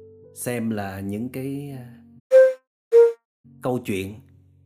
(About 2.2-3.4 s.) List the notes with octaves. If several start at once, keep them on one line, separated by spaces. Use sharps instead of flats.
C5
A#4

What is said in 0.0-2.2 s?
xem là những cái à,